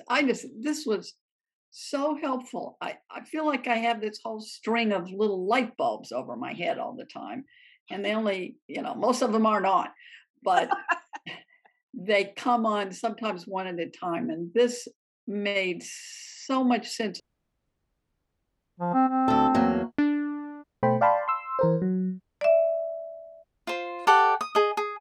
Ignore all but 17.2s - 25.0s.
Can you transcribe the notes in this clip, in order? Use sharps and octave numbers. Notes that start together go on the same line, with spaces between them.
F3
C4
C4
D2 A4
E2 F#3 A#3
D4
B2 A3 C5 G5 B5
D5 F5 G5 A5 B5 C6
C6 E6
E3 A#4 C5
F#3
D5 E5
F4 C5
G4 A4 D5 F#5
D#6
G#4 D#5
G#4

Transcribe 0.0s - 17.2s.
I just, this was so helpful. I, I feel like I have this whole string of little light bulbs over my head all the time and they only, you know, most of them aren't but they come on sometimes one at a time. And this made so much sense.